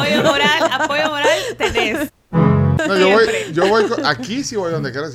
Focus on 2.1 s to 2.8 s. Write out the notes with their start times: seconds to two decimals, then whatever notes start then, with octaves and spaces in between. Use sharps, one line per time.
2.33 F#2 C#3 E3 G#3